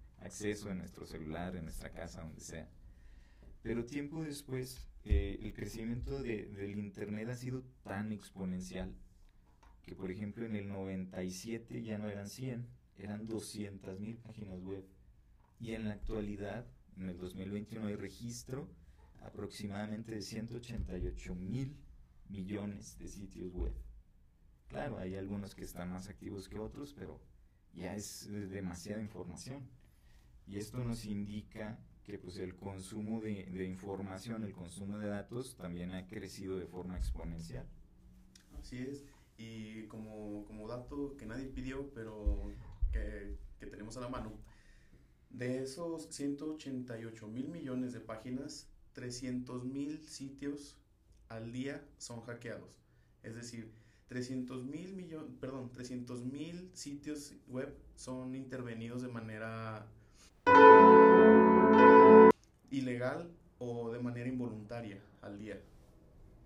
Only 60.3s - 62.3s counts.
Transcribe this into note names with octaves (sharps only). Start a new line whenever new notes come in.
F#2 B4
A4
B4
F#3 A3
F#2
F#3 A3
F#2
F#3 A3
A4
F#2 B4
F#3 A3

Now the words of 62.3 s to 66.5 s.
ilegal o de manera involuntaria al día.